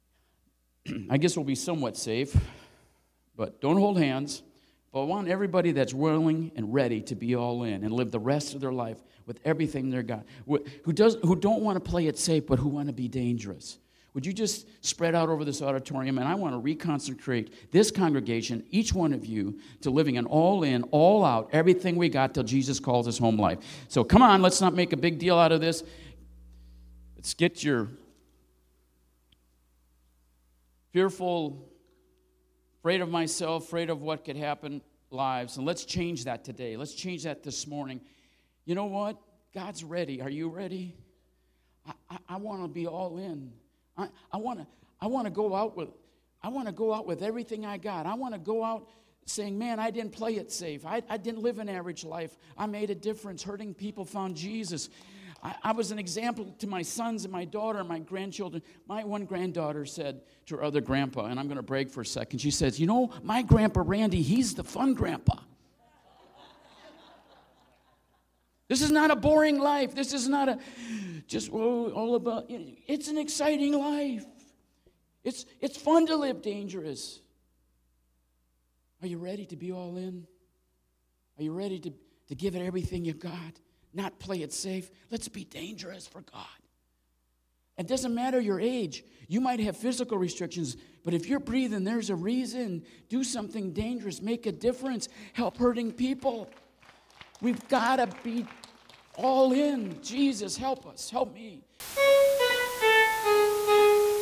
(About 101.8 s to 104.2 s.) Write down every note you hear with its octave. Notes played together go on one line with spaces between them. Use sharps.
C#5
B4
A4
G#4
G#4